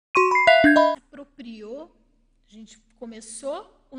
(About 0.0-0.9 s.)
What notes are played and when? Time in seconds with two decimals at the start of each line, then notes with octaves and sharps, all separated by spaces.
0.15 F#4 C6 C#6 D#7
0.31 B5 C7
0.47 E5 F5 F#6 B6 C7 F7
0.64 D4 G6 G#6
0.76 D#5 E5 B5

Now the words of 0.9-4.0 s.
apropriou. A gente começou o